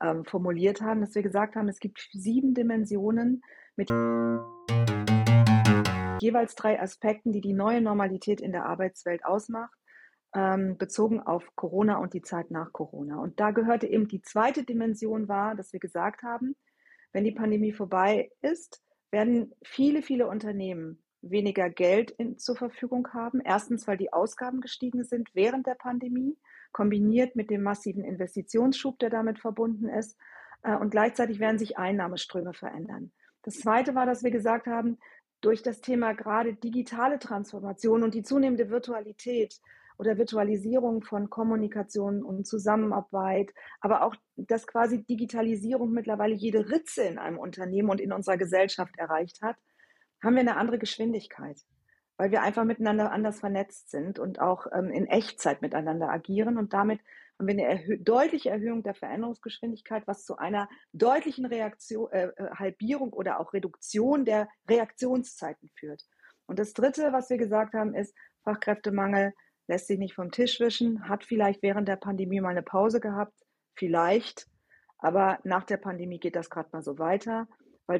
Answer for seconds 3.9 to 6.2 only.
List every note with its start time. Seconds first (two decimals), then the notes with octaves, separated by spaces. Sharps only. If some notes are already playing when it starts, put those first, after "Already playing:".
Already playing: A#2
4.69 A#2
4.87 G#2
5.07 A2
5.27 A#2
5.47 A2
5.65 G#2
5.85 F#2